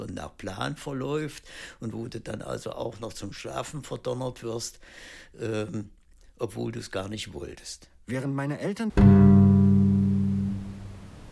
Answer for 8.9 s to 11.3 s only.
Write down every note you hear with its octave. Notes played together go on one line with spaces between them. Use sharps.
G2 C#3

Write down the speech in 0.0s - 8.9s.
und nach Plan verläuft und wo du dann also auch noch zum Schlafen verdonnert wirst, ähm, obwohl du es gar nicht wolltest. Während meine Eltern